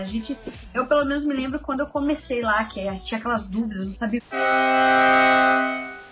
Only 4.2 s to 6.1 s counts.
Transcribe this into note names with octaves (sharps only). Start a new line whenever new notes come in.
C4 G4 D#5 E5 F#5